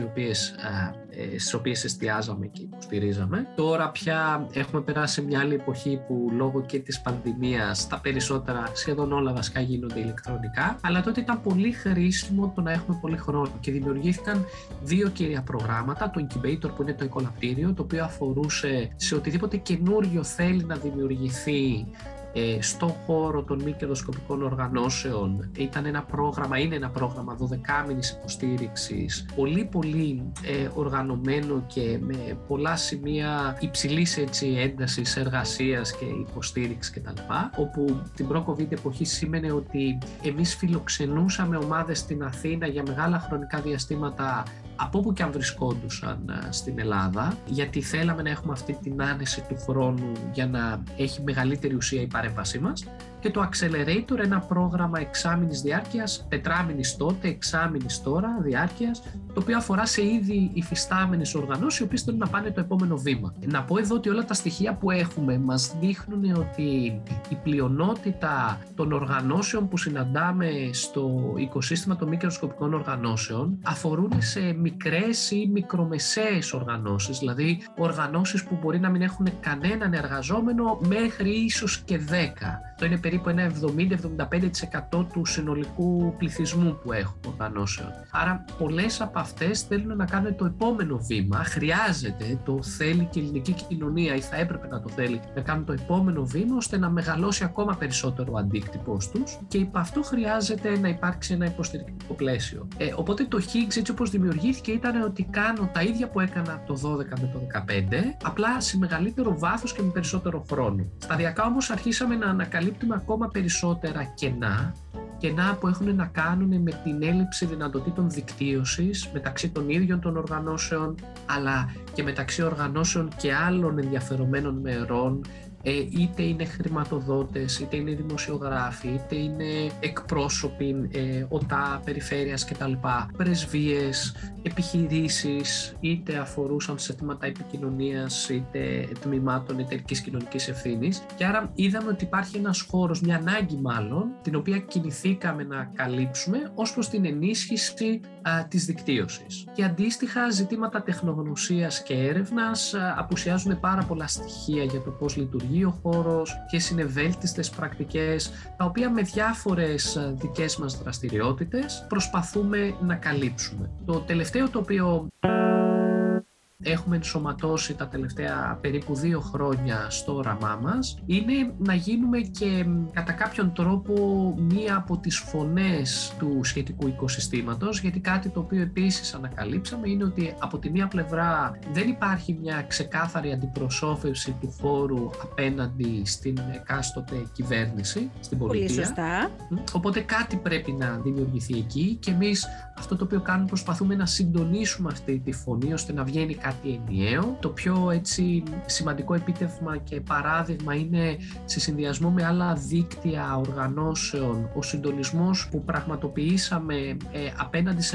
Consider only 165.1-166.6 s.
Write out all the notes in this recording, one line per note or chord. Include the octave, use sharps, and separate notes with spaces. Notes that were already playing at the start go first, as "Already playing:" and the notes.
F#3 A3